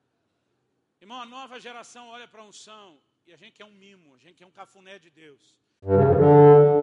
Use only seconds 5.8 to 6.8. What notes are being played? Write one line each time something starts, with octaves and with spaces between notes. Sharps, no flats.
G2
C#3
F2
D3